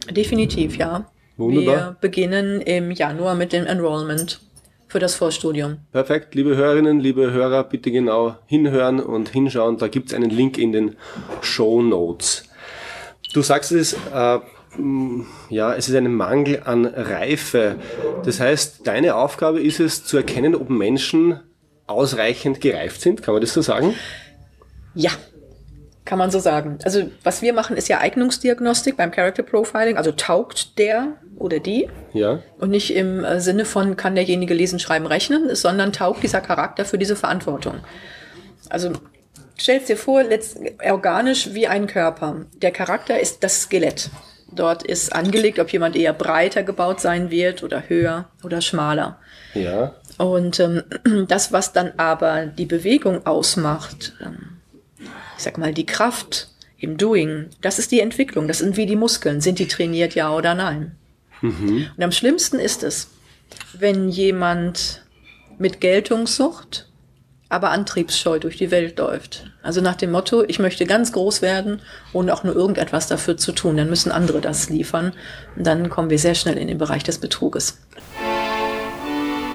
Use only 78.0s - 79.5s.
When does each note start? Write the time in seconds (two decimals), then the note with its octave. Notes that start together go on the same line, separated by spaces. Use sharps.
78.13 A3 C#4 F4 A4
78.97 B3 D4 F#4 A4